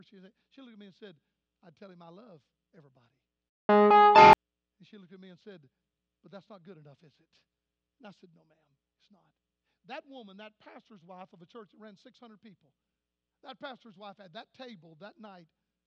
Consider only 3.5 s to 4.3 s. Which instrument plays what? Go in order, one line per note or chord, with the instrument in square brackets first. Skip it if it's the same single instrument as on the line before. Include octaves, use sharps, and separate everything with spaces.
[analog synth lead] G#3
G#4
[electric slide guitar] E2 F#4 A5 [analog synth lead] G#3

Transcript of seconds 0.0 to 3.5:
She, said, she looked at me and said, I'd tell him I love everybody.